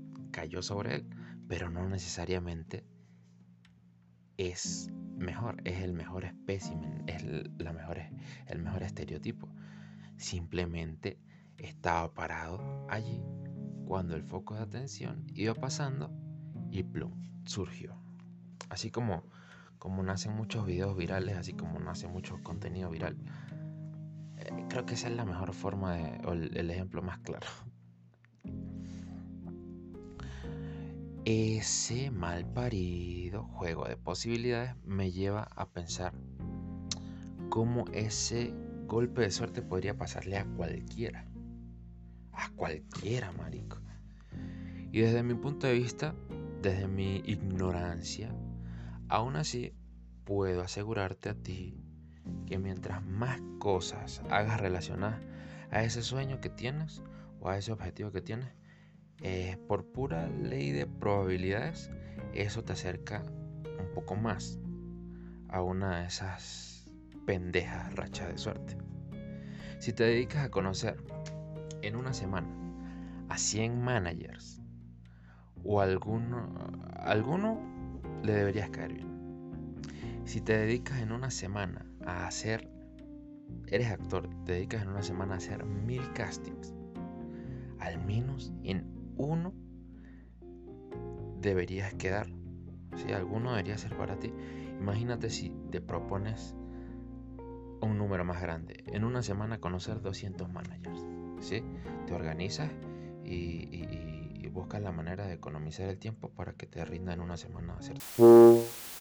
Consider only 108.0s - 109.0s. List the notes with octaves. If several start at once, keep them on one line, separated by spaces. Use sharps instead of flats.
A#2